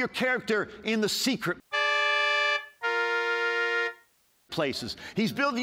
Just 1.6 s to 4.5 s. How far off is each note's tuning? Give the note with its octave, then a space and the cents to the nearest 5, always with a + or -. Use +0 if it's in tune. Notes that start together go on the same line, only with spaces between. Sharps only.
G#4 +0 D5 +0 A5 -25
F4 +10 A#4 +0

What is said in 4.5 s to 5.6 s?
places. He's building